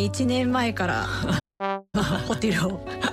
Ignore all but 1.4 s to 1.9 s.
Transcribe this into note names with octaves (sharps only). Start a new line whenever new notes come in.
G3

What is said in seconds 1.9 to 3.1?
ホテルを